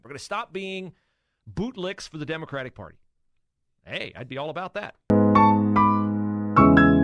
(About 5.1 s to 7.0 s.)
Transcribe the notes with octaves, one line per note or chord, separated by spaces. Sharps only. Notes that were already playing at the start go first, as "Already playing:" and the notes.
Already playing: G#2 G#3 B3
A5 C#6
B5 D6
E2 C#3 E3 G#3 C#4 C#6 E6
E6 G#6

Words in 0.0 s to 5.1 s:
We're going to stop being bootlicks for the Democratic Party. Hey, I'd be all about that.